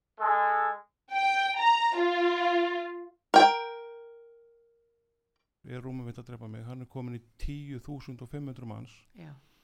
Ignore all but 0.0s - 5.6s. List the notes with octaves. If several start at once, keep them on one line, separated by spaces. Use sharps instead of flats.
G#3 A4
G5
A#5
F4
A#4 G5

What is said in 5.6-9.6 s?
er rúmum við að drepa mig, hann er komin í 10.500 manns já,